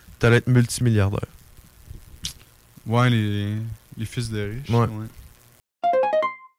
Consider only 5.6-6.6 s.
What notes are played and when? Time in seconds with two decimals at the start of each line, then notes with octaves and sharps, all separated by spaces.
5.84 F5
5.93 C5
6.03 G#5
6.13 D#5
6.22 C6